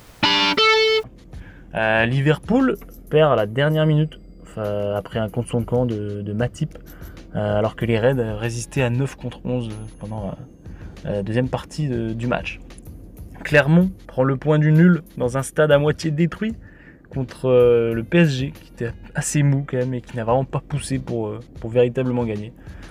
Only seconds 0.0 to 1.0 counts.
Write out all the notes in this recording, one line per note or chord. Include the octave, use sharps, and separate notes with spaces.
D4 B5
A4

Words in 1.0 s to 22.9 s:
Hein. Euh, Liverpool perd à la dernière minute après un contre son camp de, Matip. alors que les Reds résistaient à 9 contre 11 pendant la deuxième partie du match. Clermont prend le point du nul dans un stade à moitié détruit contre le PSG, qui était assez mou quand même et qui n'a vraiment pas poussé pour, pour véritablement gagner.